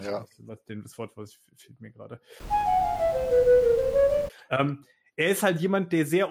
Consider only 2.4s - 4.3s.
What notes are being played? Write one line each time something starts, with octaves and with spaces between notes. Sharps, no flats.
G#5
F#5
F5
E5
C5
B4
B4
A#4
C5
C#5
D5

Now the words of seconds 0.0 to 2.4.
ja. was, den, das Wort, was ich, fehlt mir gerade.